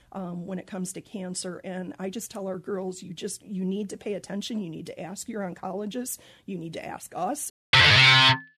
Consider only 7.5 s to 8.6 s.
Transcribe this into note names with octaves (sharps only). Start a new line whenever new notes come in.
C3
F2
D3
G#2
C3